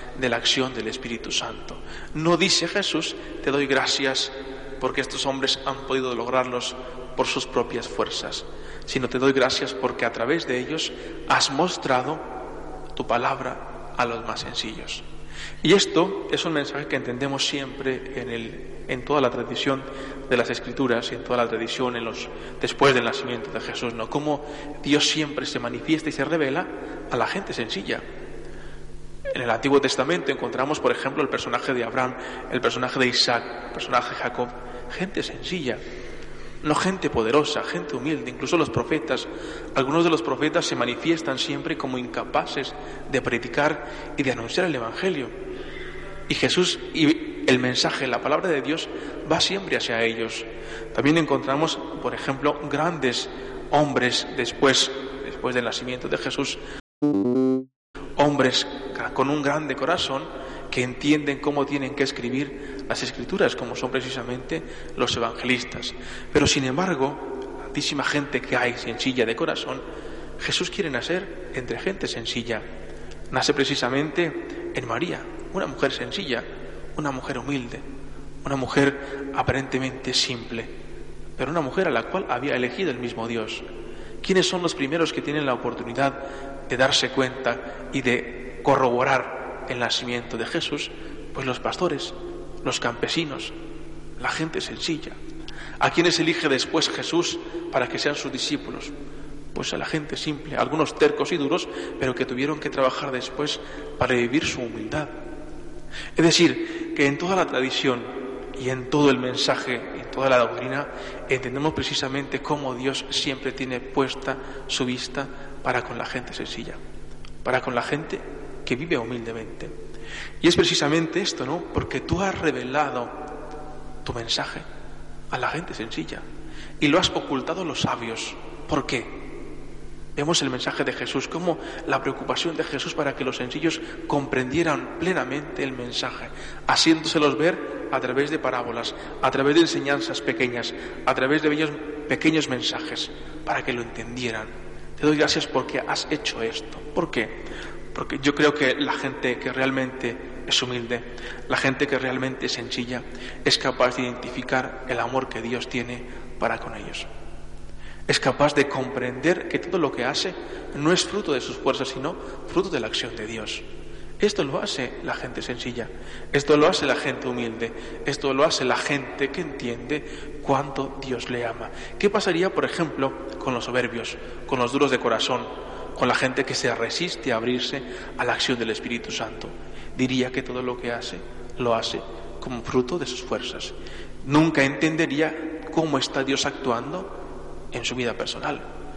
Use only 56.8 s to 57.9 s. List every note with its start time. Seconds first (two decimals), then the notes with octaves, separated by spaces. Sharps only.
57.02 D3
57.13 G2
57.24 B2
57.35 C3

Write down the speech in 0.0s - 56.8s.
de la acción del Espíritu Santo. No dice Jesús, te doy gracias porque estos hombres han podido lograrlos por sus propias fuerzas, sino te doy gracias porque a través de ellos has mostrado tu palabra a los más sencillos. Y esto es un mensaje que entendemos siempre en, el, en toda la tradición de las Escrituras, en toda la tradición en los, después del nacimiento de Jesús, ¿no? Cómo Dios siempre se manifiesta y se revela a la gente sencilla. En el Antiguo Testamento encontramos, por ejemplo, el personaje de Abraham, el personaje de Isaac, el personaje de Jacob, gente sencilla, no gente poderosa, gente humilde, incluso los profetas. Algunos de los profetas se manifiestan siempre como incapaces de predicar y de anunciar el Evangelio. Y Jesús el mensaje, la palabra de Dios va siempre hacia ellos. También encontramos, por ejemplo, grandes hombres después, después del nacimiento de Jesús,